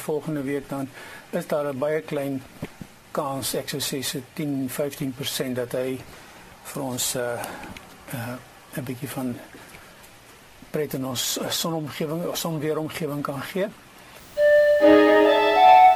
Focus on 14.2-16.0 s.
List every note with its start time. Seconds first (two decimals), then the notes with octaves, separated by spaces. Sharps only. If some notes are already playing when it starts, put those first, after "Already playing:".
14.36 D5
14.81 D#4 G#4 D5 D#5
15.21 E5 A5
15.54 F#5